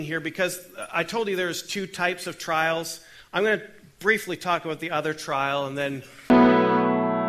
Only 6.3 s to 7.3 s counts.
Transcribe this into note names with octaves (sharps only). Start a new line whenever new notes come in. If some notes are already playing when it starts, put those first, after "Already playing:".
Already playing: B2 F#3 A3 B3 E4